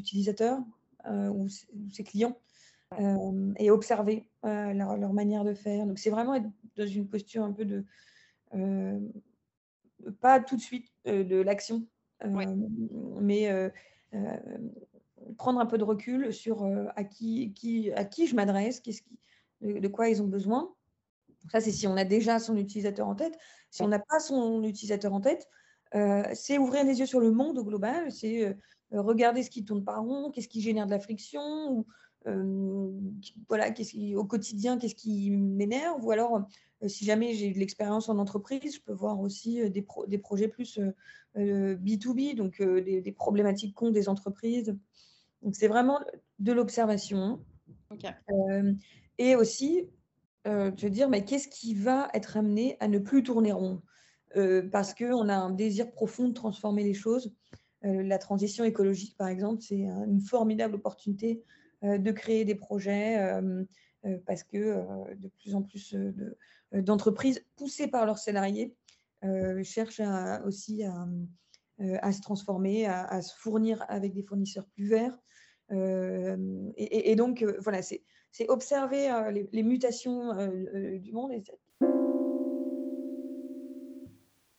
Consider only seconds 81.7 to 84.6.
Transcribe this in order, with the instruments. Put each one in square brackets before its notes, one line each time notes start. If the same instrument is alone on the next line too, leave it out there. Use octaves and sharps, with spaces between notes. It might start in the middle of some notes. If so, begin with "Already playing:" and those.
[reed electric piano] C4 C#4 E4 F4 C5 D5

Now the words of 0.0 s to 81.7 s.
utilisateurs ou ses clients euh, et observer euh, leur, manière de faire. Donc, c'est vraiment être dans une posture un peu de. Euh, pas tout de suite de l'action, mais prendre un peu de recul sur à, qui, à qui je m'adresse, de, quoi ils ont besoin. Ça, c'est si on a déjà son utilisateur en tête. Si on n'a pas son utilisateur en tête, c'est ouvrir les yeux sur le monde au global, c'est regarder ce qui tourne par rond, qu'est-ce qui génère de la friction, ou euh, voilà, qu'est-ce au quotidien, qu'est-ce qui m'énerve, ou alors euh, si jamais j'ai de l'expérience en entreprise, je peux voir aussi euh, des, des projets plus B2B, donc des, problématiques qu'ont des entreprises. Donc c'est vraiment de l'observation. et aussi, veux dire, mais qu'est-ce qui va être amené à ne plus tourner rond? Parce qu'on a un désir profond de transformer les choses. la transition écologique, par exemple, c'est une formidable opportunité euh, de créer des projets euh, euh, parce que de plus en plus d'entreprises poussées par leurs salariés cherchent aussi à, se transformer, à, se fournir avec des fournisseurs plus verts. et, donc, voilà, c'est observer les, mutations du monde et